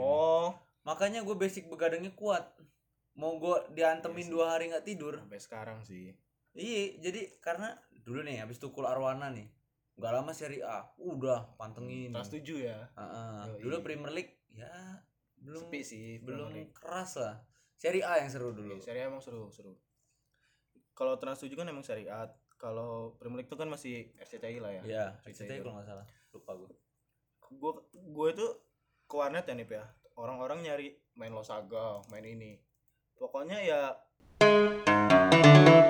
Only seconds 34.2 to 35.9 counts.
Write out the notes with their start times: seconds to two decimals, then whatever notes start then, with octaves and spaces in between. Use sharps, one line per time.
34.41 G#3
34.87 G#2
35.10 F#2
35.32 E3
35.44 D3
35.55 F#3
35.66 E3